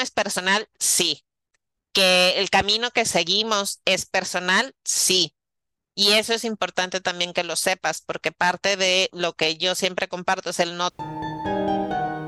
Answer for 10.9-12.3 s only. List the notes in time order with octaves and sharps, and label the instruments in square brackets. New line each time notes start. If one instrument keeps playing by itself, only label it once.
[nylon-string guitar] D#3 A5
A5
G3 B3 D#4 G#5
G5
D#3 F#5